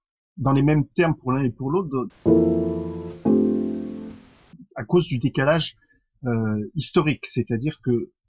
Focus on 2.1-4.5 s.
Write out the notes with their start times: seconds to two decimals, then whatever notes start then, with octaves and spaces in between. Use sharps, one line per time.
2.26 F2 E3 A#3 E4 A4
3.25 G2 F3 A3 C4 G4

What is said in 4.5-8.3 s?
à cause du décalage euh, historique, c'est-à-dire que